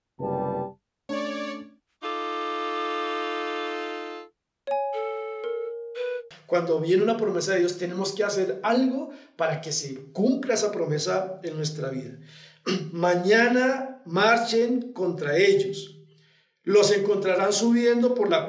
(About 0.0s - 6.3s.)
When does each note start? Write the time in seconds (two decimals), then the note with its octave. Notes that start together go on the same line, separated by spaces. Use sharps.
0.19 F#1 C3 G3 G4 B4 A5
1.09 A3 C#4 D4 C#5 D5
2.02 D#4 F4 A4 D6
4.67 C#5 G#5
4.93 A4
5.44 A#4
5.95 B4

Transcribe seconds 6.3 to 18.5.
Cuando viene una promesa de Dios, tenemos que hacer algo para que se cumpla esa promesa en nuestra vida. Mañana marchen contra ellos. Los encontrarán subiendo por la